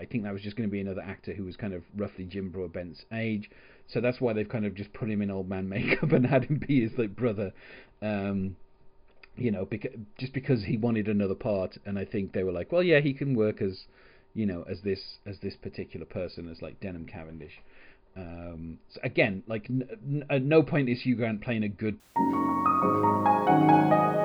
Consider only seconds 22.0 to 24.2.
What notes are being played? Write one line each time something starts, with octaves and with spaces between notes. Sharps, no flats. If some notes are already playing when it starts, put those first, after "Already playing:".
F#2 C#3 F#3 A#3 D#4 A#5
C#6
C#6
D#6
G#1 G#2 F#3 C#6
A#5
G#5
G#2 D#3 F#3 C#4 F#5
G#5
D#5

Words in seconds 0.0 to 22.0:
I think that was just going to be another actor who was kind of roughly Jim Broadbent's age. So that's why they've kind of just put him in old man makeup and had him be his like brother. Um, you know, because just because he wanted another part, and I think they were like, well, yeah, he can work as, you know, as this as this particular person, as like Denham Cavendish. Um, so again, like n- n- at no point is Hugh Grant playing a good